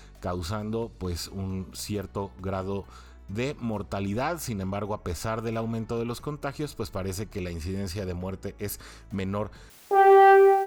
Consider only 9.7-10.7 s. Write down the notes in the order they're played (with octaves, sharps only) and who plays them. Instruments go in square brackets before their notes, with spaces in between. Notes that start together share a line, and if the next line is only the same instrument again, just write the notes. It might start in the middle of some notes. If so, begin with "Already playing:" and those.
[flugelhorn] G4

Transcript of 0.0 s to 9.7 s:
causando pues un cierto grado de mortalidad. Sin embargo, a pesar del aumento de los contagios, pues parece que la incidencia de muerte es menor